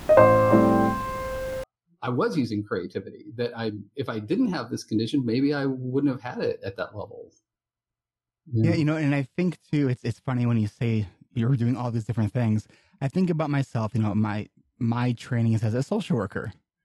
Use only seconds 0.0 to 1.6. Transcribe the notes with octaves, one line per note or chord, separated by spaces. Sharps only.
D#5
A1 C5
A2 G3 C4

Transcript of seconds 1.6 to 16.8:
I was using creativity that I, if I didn't have this condition, maybe I wouldn't have had it at that level. Yeah. yeah, you know, and I think too, it's it's funny when you say you're doing all these different things. I think about myself, you know, my my training is as a social worker.